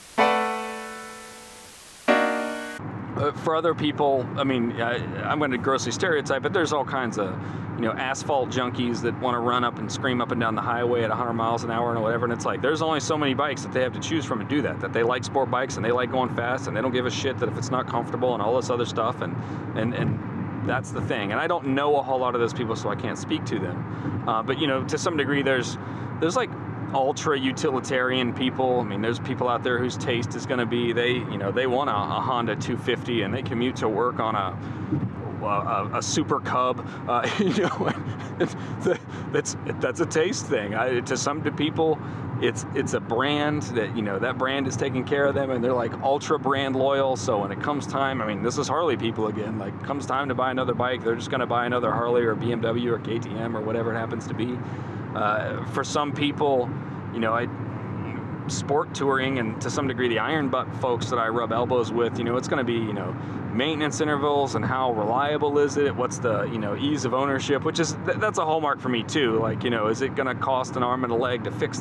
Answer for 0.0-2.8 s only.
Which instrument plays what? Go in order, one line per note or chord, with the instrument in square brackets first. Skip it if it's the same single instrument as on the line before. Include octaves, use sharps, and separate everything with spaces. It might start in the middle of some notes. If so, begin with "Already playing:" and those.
[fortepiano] A3 A4 B4 D5 F#5
A#3 D4 D#4 F#4